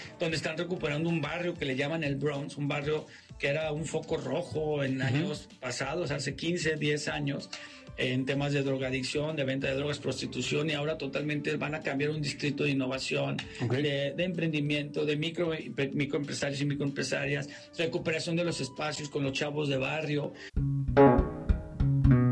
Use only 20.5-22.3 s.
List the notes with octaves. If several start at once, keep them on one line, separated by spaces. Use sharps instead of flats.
C#3
B2
C#3
B2
D#3
D#3
C#3
C#3
B2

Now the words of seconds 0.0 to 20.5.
donde están recuperando un barrio que le llaman el Bronx, un barrio que era un foco rojo en años pasados, hace 15, 10 años, en temas de drogadicción, de venta de drogas, prostitución, y ahora totalmente van a cambiar un distrito de innovación, de, emprendimiento, de micro, microempresarios y microempresarias, recuperación de los espacios con los chavos de barrio,